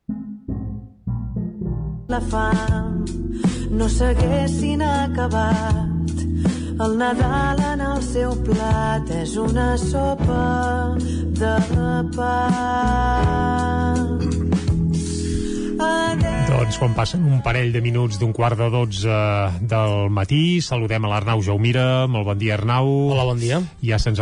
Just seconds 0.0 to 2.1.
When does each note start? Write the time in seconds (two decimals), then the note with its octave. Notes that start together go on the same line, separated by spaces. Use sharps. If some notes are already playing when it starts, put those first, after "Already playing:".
0.09 G#3 C4
0.48 A#1 G#2 G#3 C4
1.07 A#1 A#2 G3 A#3
1.36 F3 G#3
1.61 F3
1.66 A#1 A#2 D#3 G3